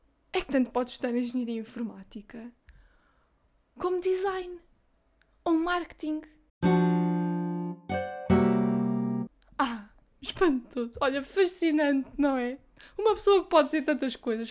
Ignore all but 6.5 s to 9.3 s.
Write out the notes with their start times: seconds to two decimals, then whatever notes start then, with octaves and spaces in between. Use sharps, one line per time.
6.62 F3 D4 F#4
7.89 C5 D5 F#5
8.30 C3 G3 A#3 F#4 C#5 E5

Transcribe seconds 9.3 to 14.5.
Ah, espantoso. Olha, fascinante, não é? Uma pessoa que pode ser tantas coisas.